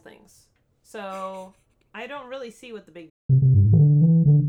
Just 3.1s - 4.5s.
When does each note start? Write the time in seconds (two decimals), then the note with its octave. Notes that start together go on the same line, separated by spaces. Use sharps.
3.29 C3
3.42 C3
3.54 G2
3.65 A2
3.73 E3
3.78 D3
4.01 E3
4.25 D3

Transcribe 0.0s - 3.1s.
things. So I don't really see what the big